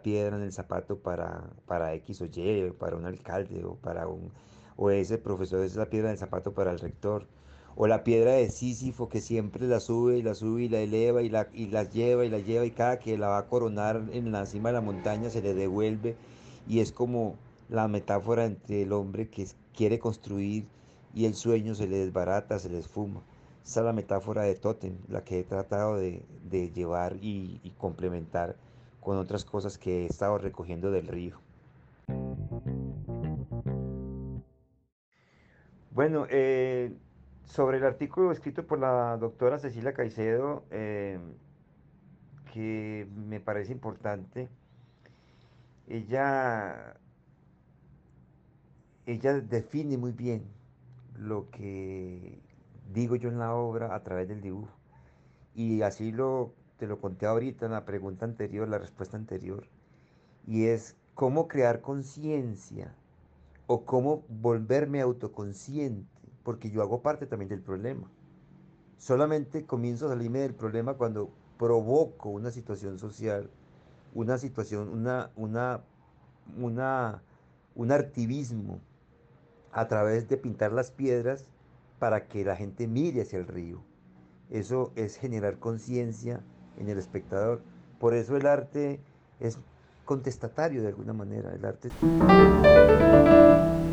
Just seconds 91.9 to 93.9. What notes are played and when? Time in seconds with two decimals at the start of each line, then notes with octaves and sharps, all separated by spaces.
92.02 E3
92.21 B1
92.29 G4
92.39 D2 A4
92.58 D3
92.64 D5
92.76 D3 B4
92.88 A4
92.94 G1
93.00 E4
93.13 D3 D4
93.26 E4
93.31 G1 D4
93.49 E3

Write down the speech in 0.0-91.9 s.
piedra en el zapato para, para X o Y, para un alcalde o para un o ese profesor es la piedra en el zapato para el rector o la piedra de Sísifo que siempre la sube y la sube y la eleva y la, y la lleva y la lleva y cada que la va a coronar en la cima de la montaña se le devuelve y es como la metáfora entre el hombre que quiere construir y el sueño se le desbarata, se le esfuma. Esa es la metáfora de Totem, la que he tratado de, llevar y, y complementar con otras cosas que he estado recogiendo del río. Bueno, eh, sobre el artículo escrito por la doctora Cecilia Caicedo, eh, que me parece importante, ella, ella define muy bien lo que digo yo en la obra a través del dibujo. Y así lo, te lo conté ahorita en la pregunta anterior, la respuesta anterior. Y es cómo crear conciencia o cómo volverme autoconsciente porque yo hago parte también del problema. Solamente comienzo a salirme del problema cuando provoco una situación social, una situación, una, una, una, un activismo a través de pintar las piedras para que la gente mire hacia el río. Eso es generar conciencia en el espectador. Por eso el arte es contestatario de alguna manera. El arte